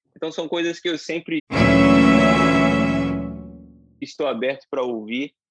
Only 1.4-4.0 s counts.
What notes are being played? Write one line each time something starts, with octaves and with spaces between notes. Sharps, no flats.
D2 A#2 E3 F#3 C#4 E5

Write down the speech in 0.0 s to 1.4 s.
Então, são coisas que eu sempre